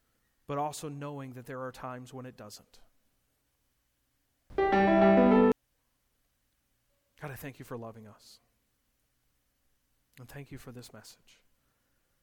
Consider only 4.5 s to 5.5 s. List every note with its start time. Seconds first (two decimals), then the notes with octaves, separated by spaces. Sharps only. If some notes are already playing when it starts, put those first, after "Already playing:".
4.58 G4
4.72 G3
4.87 E4
5.01 G3
5.17 B3
5.31 A4